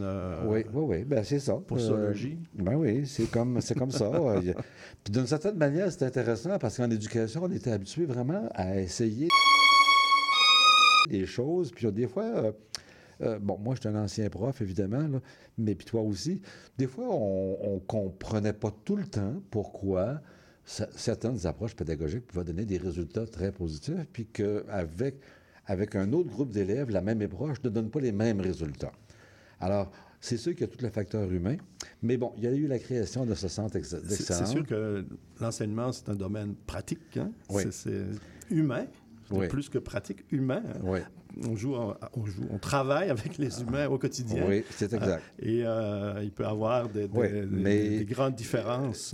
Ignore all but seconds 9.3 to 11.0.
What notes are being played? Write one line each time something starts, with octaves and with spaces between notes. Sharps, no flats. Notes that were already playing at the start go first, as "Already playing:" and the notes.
Already playing: C#6
D#6